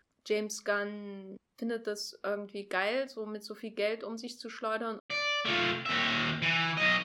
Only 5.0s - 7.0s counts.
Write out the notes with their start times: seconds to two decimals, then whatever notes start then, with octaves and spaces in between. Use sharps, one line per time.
5.10 D5
5.45 A3 F4
5.86 D#2 E5
6.42 E3
6.78 B1 D#5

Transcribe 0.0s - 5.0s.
James Gunn findet das irgendwie geil, so mit so viel Geld um sich zu schleudern